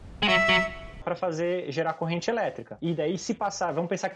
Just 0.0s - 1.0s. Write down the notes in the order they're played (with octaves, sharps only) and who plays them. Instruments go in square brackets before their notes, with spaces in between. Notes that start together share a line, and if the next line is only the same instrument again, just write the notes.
[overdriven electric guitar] G#3
[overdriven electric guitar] F#3 [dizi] E5
[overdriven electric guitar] F#3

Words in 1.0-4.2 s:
para fazer gerar corrente elétrica. E daí, se passar, vamos pensar que